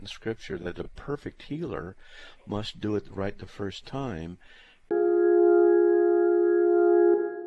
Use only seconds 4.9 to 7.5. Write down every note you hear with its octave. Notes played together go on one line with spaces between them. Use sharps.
F4 G#4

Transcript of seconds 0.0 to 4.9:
in Scripture that a perfect healer must do it right the first time,